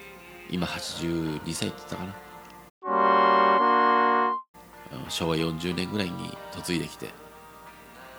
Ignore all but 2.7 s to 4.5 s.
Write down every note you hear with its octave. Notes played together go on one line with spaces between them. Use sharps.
G3 A#3 C#4 F#4 C6
A#3 D4 F#4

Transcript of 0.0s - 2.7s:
今82歳って言ったかな。